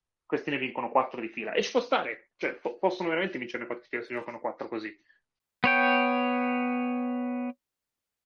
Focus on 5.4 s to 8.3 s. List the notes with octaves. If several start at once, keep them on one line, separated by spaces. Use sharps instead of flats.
B3 C#5 G5